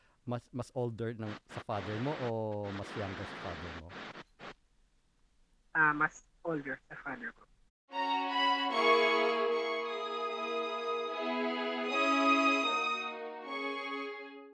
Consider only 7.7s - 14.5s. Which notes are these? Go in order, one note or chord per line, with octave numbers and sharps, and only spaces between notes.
C#4 F#4 A#5
B5
A#3 E4 G#4 C#6
A#3 E4 G#4 C#6
D#6
A#3 E4 G#4
B3 E4 G#4
C#4 E4 G#4 D#6
A#3 D#4 F#4
C#4 G#4 C#6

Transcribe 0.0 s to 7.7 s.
Mas mas older ng sa father mo o mas younger sa father mo? Ah, mas older sa father ko.